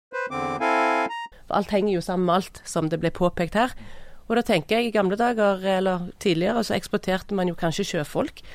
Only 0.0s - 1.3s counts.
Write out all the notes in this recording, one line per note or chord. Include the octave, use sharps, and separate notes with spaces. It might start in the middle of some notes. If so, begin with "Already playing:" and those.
B4 C5
E2 D3 C4 D6
C4 E4 A4 F5 G#5
A#5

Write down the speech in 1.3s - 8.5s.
For alt henger jo sammen med alt, som det ble påpekt her. Og da tenker jeg i gamle dager, eller tidligere, så eksporterte man jo kanskje sjøfolk